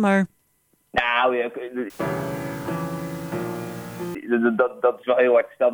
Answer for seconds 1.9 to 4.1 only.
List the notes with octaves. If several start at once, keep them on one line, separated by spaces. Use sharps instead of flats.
E1 D2 C#3 E3 G3
F2 C#3 E3
B1 A#2 F3
F3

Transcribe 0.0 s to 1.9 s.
Maar... Nou, ja,